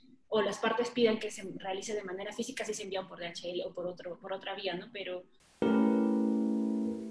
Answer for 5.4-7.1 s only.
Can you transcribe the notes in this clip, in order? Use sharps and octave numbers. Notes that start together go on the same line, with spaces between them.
A3 C#4 E4 G4 A#4 B4